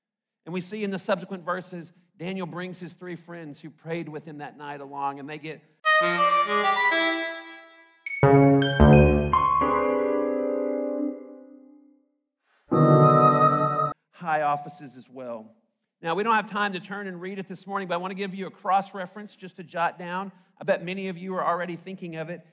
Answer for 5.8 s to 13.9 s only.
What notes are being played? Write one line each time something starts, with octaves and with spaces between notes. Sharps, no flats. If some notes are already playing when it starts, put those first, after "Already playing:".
D#5
F3
D5
D5
G#3
G4
B5
E4
C#7
C#3
G6
D2
D#7
C6 C#6
C4 D4 G4 G#4 B4
B2 D3 D#3 F#3 D#5 D#6 E6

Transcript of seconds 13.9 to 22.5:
high offices as well. Now, we don't have time to turn and read it this morning, but I want to give you a cross reference just to jot down. I bet many of you are already thinking of it.